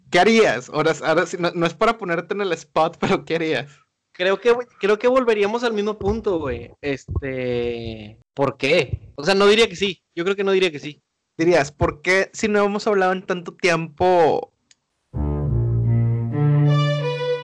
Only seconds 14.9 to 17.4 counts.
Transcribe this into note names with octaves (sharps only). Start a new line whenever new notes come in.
D2
A#1
A#2
D3
D5
B4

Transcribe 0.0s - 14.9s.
¿Qué harías? Ahora, ahora no, es para ponerte en el spot, pero ¿qué harías? Creo que, creo que volveríamos al mismo punto, güey. Este. ¿Por qué? O sea, no diría que sí. Yo creo que no diría que sí. Dirías, ¿por qué si no hemos hablado en tanto tiempo,